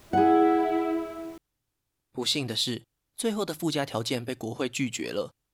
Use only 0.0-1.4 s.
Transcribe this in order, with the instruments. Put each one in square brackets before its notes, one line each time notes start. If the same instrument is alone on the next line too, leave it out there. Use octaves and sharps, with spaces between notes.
[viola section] E4 [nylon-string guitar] G#4 F#5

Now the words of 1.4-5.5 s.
不幸的是，最后的附加条件被国会拒绝了。